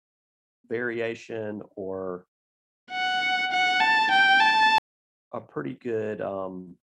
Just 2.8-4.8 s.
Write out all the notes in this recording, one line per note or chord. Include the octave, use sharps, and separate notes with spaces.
F#5
F#5
A5
G5
A5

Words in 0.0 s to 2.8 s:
variation or